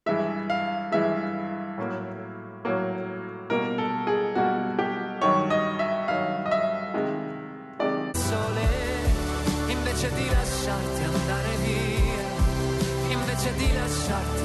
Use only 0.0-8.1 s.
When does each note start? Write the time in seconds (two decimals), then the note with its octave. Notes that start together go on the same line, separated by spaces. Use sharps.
0.06 G2 E3 G#3 E5
0.50 F5
0.92 G2 E3 G#3 E5
1.78 A2 F#3 A#3
2.65 A2 F#3 A#3
3.50 B2 G3 A#3 A#4
3.78 A4
4.07 G#4
4.35 B2 G3 A#3 F#4
4.79 G4
5.22 G2 D#3 F#3 C#5
5.50 D#5
5.79 E5
6.08 G2 D#3 F#3 F5
6.46 D#5
6.51 E5
6.94 C3 D#3 G#3
7.79 C3 D#3 G#3 D5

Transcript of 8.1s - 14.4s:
sole, invece di lasciarti andare via, invece di lasciarti